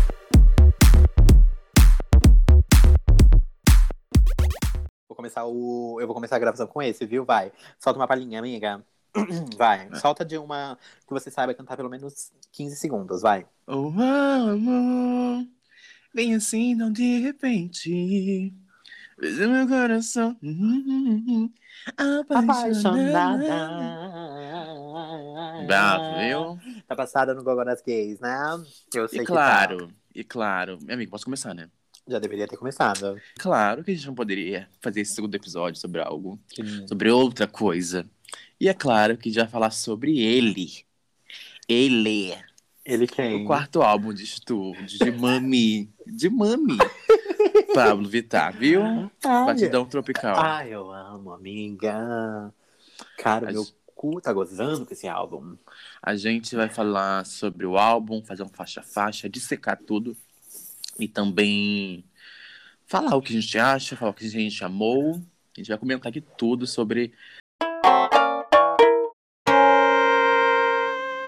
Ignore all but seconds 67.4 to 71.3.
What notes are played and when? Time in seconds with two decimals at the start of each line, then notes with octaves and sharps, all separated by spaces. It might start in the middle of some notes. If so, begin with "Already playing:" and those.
67.61 E4
67.84 F#3 A3 C4
68.12 A#3 C#4 D5 F5
68.52 E3 D5 F5 C#6
68.79 E4 A#4
69.47 C#4 A#4 C5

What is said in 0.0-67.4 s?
Começar o. Eu vou começar a gravação com esse, viu? Vai. Solta uma palhinha, amiga. Vai. Solta de uma que você saiba cantar pelo menos 15 segundos, vai. Oh, amor, vem assim, não de repente. Beijo meu coração. Apaixonada. Bravo, viu? Tá passada no Gogo das Gays, né? Eu sei E que claro, tá. e claro. Meu amigo, posso começar, né? Já deveria ter começado. Claro que a gente não poderia fazer esse segundo episódio sobre algo, sobre outra coisa. E é claro que a gente vai falar sobre ele. Ele. Ele quem? O quarto álbum de estúdio de Mami. De Mami. Pablo Vittar, viu? Ai, Batidão tropical. Ai, eu amo, amiga. Cara, Mas- meu cu tá gozando com esse álbum. A gente vai falar sobre o álbum, fazer um faixa-faixa, dissecar tudo. E também falar o que a gente acha, falar o que a gente amou. A gente vai comentar aqui tudo sobre